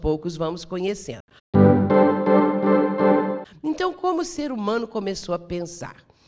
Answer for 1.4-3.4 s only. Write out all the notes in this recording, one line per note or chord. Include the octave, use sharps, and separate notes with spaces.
G2 D3 G3 B3
G3 D4 A4 C5
G3 D4 A4 C5
G3 D4 A4 C5
G3 D4 A4 C5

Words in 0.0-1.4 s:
poucos vamos conhecendo.